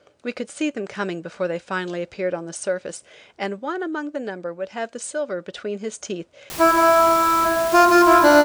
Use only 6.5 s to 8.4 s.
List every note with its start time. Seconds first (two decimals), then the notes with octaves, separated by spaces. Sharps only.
6.59 E4
6.76 E4
7.73 F4
7.90 F4
8.07 E4
8.23 D4